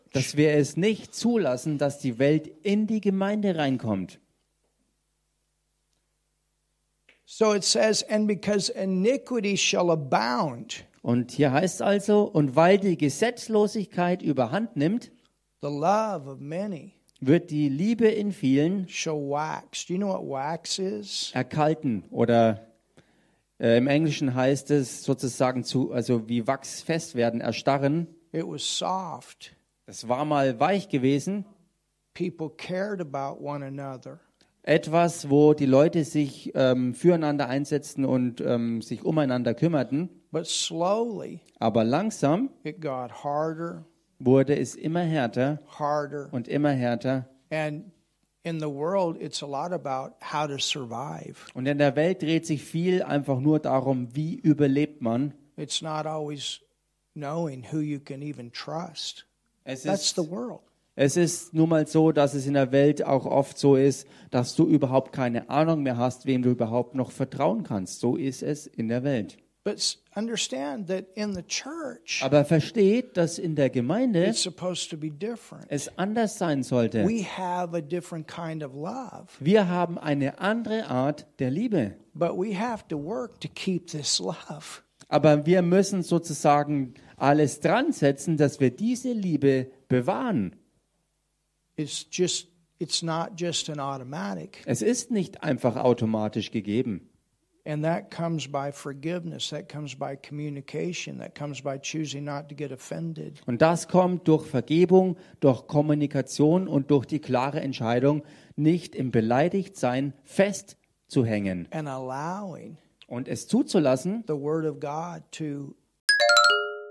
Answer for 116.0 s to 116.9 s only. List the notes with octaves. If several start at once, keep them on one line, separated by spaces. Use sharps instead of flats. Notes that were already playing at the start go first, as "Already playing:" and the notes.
G#6
D5 F5
F6
E6
F6
G#4